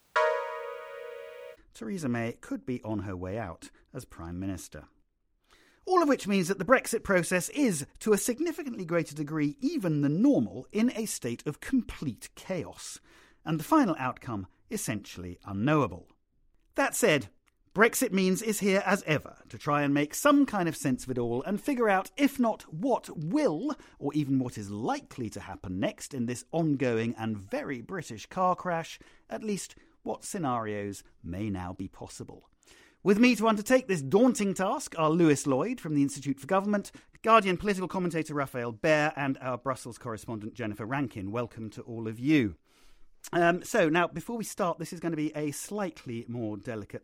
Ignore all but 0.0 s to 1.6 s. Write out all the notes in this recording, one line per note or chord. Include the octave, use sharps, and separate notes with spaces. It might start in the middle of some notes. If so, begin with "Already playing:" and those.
A#4 B4 C#5 D#5